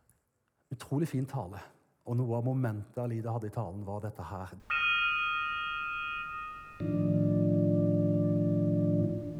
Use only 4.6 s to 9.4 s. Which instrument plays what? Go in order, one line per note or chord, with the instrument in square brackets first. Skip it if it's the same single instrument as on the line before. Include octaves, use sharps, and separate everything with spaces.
[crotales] D#6 F6 A#6 D#7 E7
[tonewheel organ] A2 D#3 F3 D4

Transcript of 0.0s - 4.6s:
Utrolig fin tale. Og noe av momentet Alida hadde i talen, var dette her.